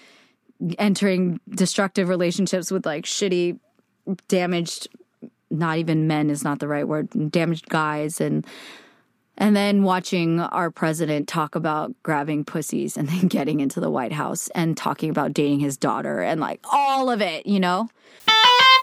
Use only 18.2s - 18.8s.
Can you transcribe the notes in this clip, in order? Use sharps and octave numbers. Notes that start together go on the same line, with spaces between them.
A4
B4
C5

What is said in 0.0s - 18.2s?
entering destructive relationships with like shitty damaged not even men is not the right word damaged guys and and then watching our president talk about grabbing pussies and then getting into the White House and talking about dating his daughter and like all of it, you know,